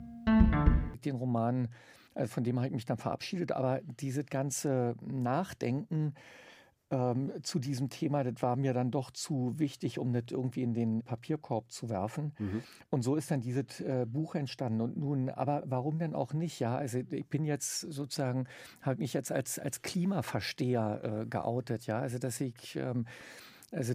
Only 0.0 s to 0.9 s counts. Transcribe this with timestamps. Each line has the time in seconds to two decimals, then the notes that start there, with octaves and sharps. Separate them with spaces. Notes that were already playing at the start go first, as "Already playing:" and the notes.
Already playing: A#3
0.27 A3
0.40 F3
0.52 D3
0.66 A#3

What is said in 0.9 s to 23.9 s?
ich den Roman, also von dem habe ich mich dann verabschiedet. Aber dieses ganze Nachdenken, ähm, zu diesem Thema, das war mir dann doch zu wichtig, um das irgendwie in den Papierkorb zu werfen. Mhm. Und so ist dann dieses äh, Buch entstanden. Und nun, aber warum denn auch nicht? Ja, also ich bin jetzt sozusagen, habe mich jetzt als, als Klimaversteher äh, geoutet, ja, also dass ich ähm, also